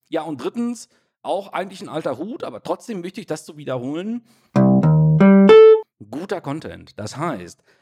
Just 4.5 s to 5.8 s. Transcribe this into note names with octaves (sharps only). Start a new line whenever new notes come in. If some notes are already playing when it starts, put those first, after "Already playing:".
C2
D#2
G3
A4